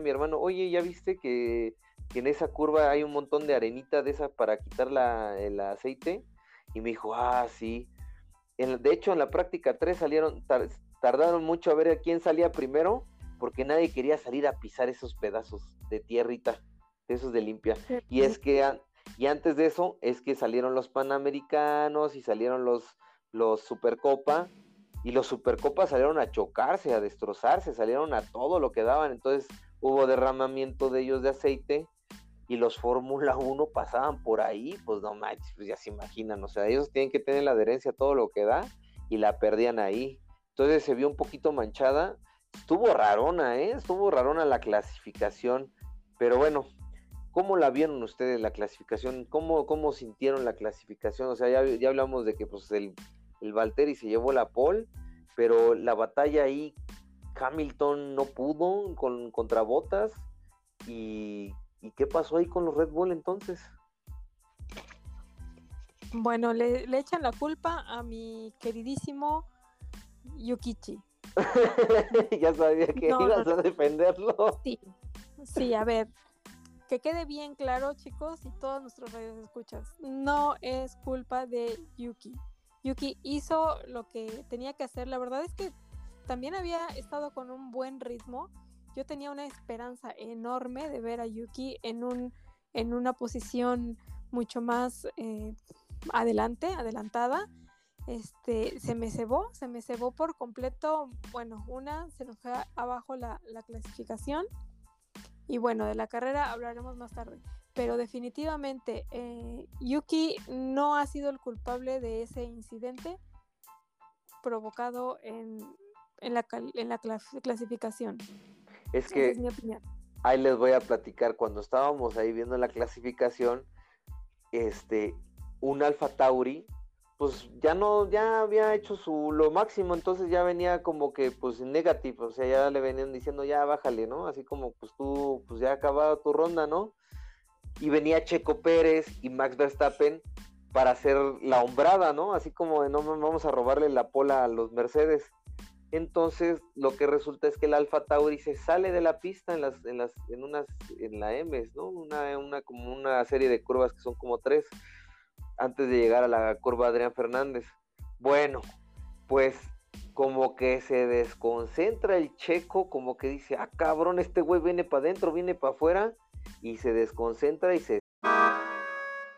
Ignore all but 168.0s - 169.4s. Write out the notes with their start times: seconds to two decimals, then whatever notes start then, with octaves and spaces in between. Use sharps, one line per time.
168.24 G#3 A#3 E4 G4 C#6 D#6
168.50 C#5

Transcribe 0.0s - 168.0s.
a mi hermano, oye, ¿ya viste que, que en esa curva hay un montón de arenita de esa para quitar la- el aceite? Y me dijo, ah, sí. En- de hecho, en la práctica 3 salieron, tardaron mucho a ver a quién salía primero, porque nadie quería salir a pisar esos pedazos de tierrita, de esos de limpia. Y es que y antes de eso es que salieron los Panamericanos y salieron los, los Supercopa y los Supercopas salieron a chocarse, a destrozarse, salieron a todo lo que daban, entonces hubo derramamiento de ellos de aceite y los Fórmula 1 pasaban por ahí, pues no manches, pues ya se imaginan, o sea, ellos tienen que tener la adherencia a todo lo que da y la perdían ahí. Entonces se vio un poquito manchada, estuvo rarona, ¿eh? Estuvo rarona la clasificación, pero bueno, ¿Cómo la vieron ustedes la clasificación? ¿Cómo, cómo sintieron la clasificación? O sea, ya, ya hablamos de que pues el, el Valtteri se llevó la pole, pero la batalla ahí, Hamilton no pudo con, contra Botas. Y, ¿Y qué pasó ahí con los Red Bull entonces? Bueno, le, le echan la culpa a mi queridísimo Yukichi. ya sabía que No, ibas no, a defenderlo. Sí, sí, a ver, que quede bien claro, chicos, y todos nuestros radios escuchas, no es culpa de Yuki. Yuki hizo lo que tenía que hacer. La verdad es que también había estado con un buen ritmo. Yo tenía una esperanza enorme de ver a Yuki en un en una posición mucho más eh, adelante, adelantada. Este, se me cebó, se me cebó por completo. Bueno, una, se nos fue abajo la, la clasificación. Y bueno, de la carrera hablaremos más tarde. Pero definitivamente eh, Yuki no ha sido el culpable de ese incidente provocado en, en la, en la clas- clasificación. Es Esa que es mi opinión. ahí les voy a platicar, cuando estábamos ahí viendo la clasificación, este, un Alfa Tauri, pues ya no, ya había hecho su lo máximo, entonces ya venía como que pues negativo, o sea, ya le venían diciendo ya bájale, ¿no? Así como pues tú, pues ya acabado tu ronda, ¿no? Y venía Checo Pérez y Max Verstappen para hacer la hombrada, ¿no? Así como de no vamos a robarle la pola a los Mercedes. Entonces, lo que resulta es que el Alfa Tauri se sale de la pista en las, en las, en unas, en la M, ¿no? Una, una, como una serie de curvas que son como tres, antes de llegar a la curva Adrián Fernández. Bueno, pues como que se desconcentra el checo, como que dice, ah, cabrón, este güey viene para adentro, viene para afuera, y se desconcentra y se